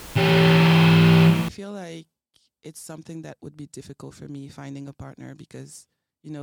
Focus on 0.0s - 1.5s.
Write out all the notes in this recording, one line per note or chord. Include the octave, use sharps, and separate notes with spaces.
E3 G4